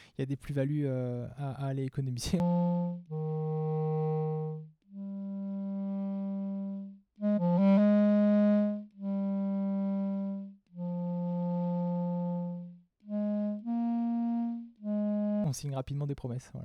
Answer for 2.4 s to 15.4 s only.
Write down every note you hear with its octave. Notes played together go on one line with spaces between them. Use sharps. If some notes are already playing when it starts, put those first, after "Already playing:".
Already playing: F3
D#3
G3
G#3
F3
G3
G#3
G3
F3
G#3
A#3
G#3